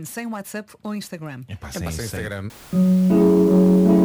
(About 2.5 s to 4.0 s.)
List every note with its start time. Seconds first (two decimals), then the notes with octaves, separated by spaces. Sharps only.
2.73 F#3
3.10 A3 C#4 E4 G#4
3.48 F#3
3.86 A3 C#4 E4